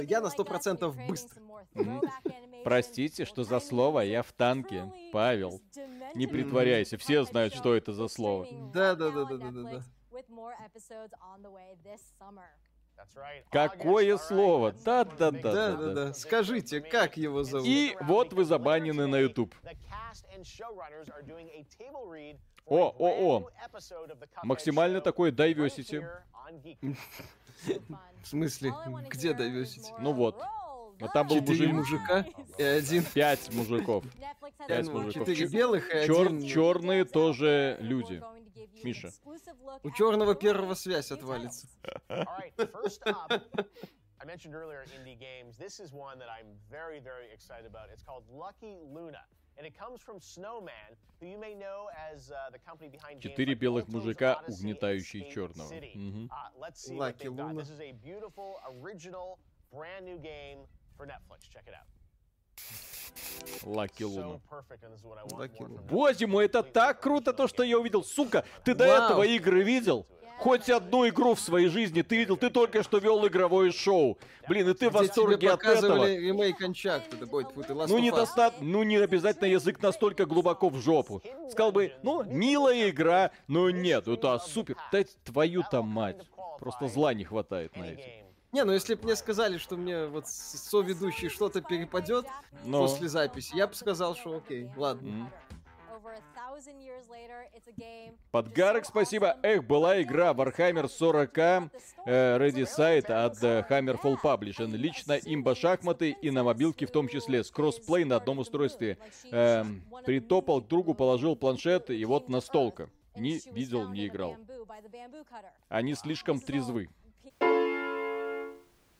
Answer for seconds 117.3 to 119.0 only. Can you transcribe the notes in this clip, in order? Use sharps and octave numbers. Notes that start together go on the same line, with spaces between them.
C#4 F4 A4 B5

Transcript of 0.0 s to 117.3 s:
Я на 100% быстро. Мгм. Простите, что за слово? Я в танке. Павел. Не притворяйся, все знают, что это за слово. Да, да, да, да, да, да, Какое слово? Да, да, да, Да, да, да, да. да. Скажите, как его зовут? И вот вы забанены на YouTube. О, о, о. Максимально такой diversity. В смысле? Где Diversity? Ну вот. Но там был Четыре мужик. мужика и один... Пять мужиков. Пять Ну, мужиков. четыре белых и Чер- один- Черные тоже люди. Миша. У черного первого связь отвалится. I mentioned earlier indie games. This is one that I'm very, very excited about. It's called Lucky Luna. And it comes from Snowman, who you may know as uh, the company behind Четыре like белых мужика, угнетающие черного. Мгм. Uh, let's see what Lucky they've got. Luna. This is a beautiful, original, brand new game for Netflix. Check it out. Лаки So Луна. perfect, and this is what I want Lucky Netflix. Боже мой, это так круто, то, что я увидел. Сука, ты до Вау. этого игры видел? Хоть одну игру в своей жизни ты видел, ты только что вел игровое шоу. Блин, и ты в восторге от этого. ремейк ты, Ну, Us. недостаточно, ну, не обязательно язык настолько глубоко в жопу. Сказал бы, ну, милая игра, но нет, это супер. Да твою там мать. Просто зла не хватает на эти. Не, ну если бы мне сказали, что мне вот соведущий что-то перепадет Но. после записи, я бы сказал, что окей, ладно. Game. Подгарок, спасибо. Эх, была игра Warhammer 40 э, Ready Sight от э, Hammerfall Publishing. Лично имба шахматы и на мобилке в том числе. С кроссплей на одном устройстве. Эм, притопал к другу, положил планшет и вот настолка. Не видел, не играл. Они слишком трезвы.